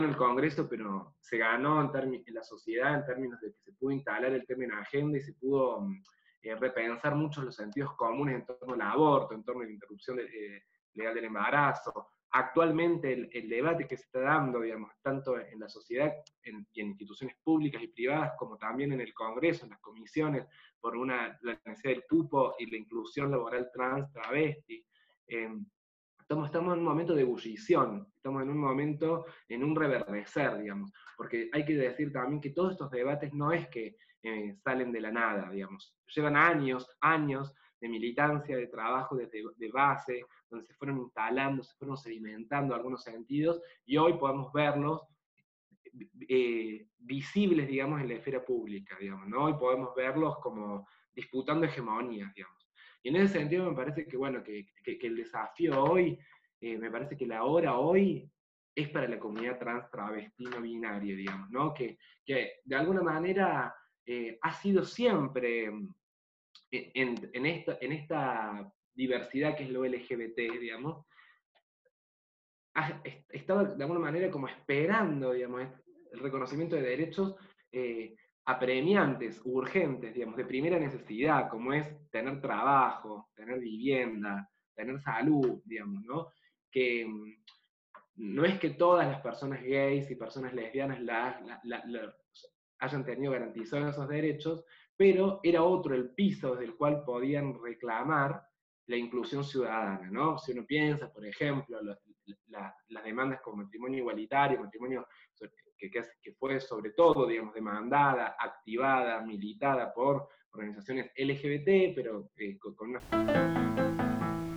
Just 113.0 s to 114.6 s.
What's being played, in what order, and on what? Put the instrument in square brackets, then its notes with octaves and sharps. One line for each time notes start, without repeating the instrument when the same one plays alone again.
[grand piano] A2 E4
D4
E3 C4
A2 B3
E3 C4
A2 B3
E3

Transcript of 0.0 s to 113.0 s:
el Congreso, pero se ganó en, en, la sociedad en términos de que se pudo instalar el término agenda y se pudo mm, repensar muchos los sentidos comunes en torno al aborto, en torno a la interrupción legal del embarazo, actualmente el, debate que se está dando, digamos, tanto en la sociedad y en instituciones públicas y privadas, como también en el Congreso, en las comisiones, por una, la necesidad del cupo y la inclusión laboral trans, travesti. Em, estamos, estamos en un momento de ebullición, estamos en un momento, en un reverdecer, digamos, porque hay que decir también que todos estos debates no es que eh, salen de la nada, digamos, llevan años, años militancia, de trabajo desde de base, donde se fueron instalando, se fueron sedimentando algunos sentidos, y hoy podemos verlos eh, visibles, digamos, en la esfera pública, digamos, ¿no? Hoy podemos verlos como disputando hegemonías, digamos. Y en ese sentido me parece que, bueno, que, el desafío hoy, eh, me parece que la hora hoy es para la comunidad trans travesti no binaria, digamos, ¿no? Que, que de alguna manera eh, ha sido siempre en, esta, diversidad que es lo LGBT, digamos, estaba de alguna manera como esperando, digamos, el reconocimiento de derechos eh, apremiantes, urgentes, digamos, de primera necesidad, como es tener trabajo, tener vivienda, tener salud, digamos, ¿no? Que mm, no es que todas las personas gays y personas lesbianas hayan tenido garantizados esos derechos, pero era otro el piso desde el cual podían reclamar la inclusión ciudadana, ¿no? Si uno piensa, por ejemplo, las demandas como matrimonio igualitario, matrimonio que, fue sobre todo, digamos, demandada, activada, militada por organizaciones LGBT, pero eh, con, una